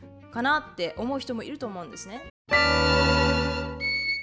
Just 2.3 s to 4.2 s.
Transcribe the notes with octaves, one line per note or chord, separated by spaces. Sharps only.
D#2 C#4 B4 D5 A5 F6 B6
C#7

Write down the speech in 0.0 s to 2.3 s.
かなって思う人もいると思うんですね。